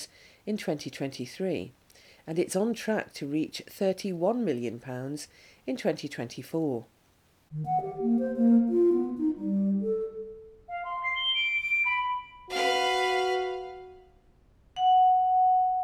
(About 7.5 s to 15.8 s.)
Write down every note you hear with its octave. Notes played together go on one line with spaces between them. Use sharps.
D#3
F#5
G4
A#3
C5
A#3
F4
B3
D#4
G3
A4
F5
C6
C7
G7
D7
D7
B5
F#4 B4 F5
F#5